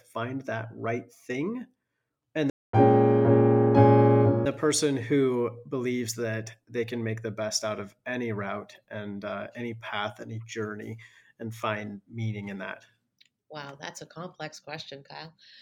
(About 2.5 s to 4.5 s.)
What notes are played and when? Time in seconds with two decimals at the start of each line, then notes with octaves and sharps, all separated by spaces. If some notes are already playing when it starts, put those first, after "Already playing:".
2.73 A#2 G#3 C#4 G5
3.25 A#2 G#3 C#4
3.75 A#2 G#3 C#4 G#5
4.25 A#2 G#3 C#4